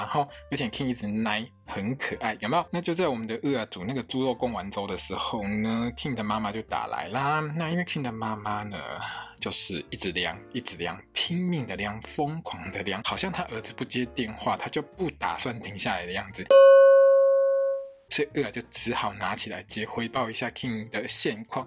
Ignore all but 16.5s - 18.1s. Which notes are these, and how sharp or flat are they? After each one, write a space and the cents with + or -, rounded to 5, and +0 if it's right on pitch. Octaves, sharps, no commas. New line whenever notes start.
C#5 -30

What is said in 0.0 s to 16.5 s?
然后而且 King 一直奶。很可爱，有没有？那就在我们的厄啊煮那个猪肉贡丸粥的时候呢，King 的妈妈就打来啦。那因为 King 的妈妈呢，就是一直量，一直量，拼命的量，疯狂的量，好像他儿子不接电话，他就不打算停下来的样子。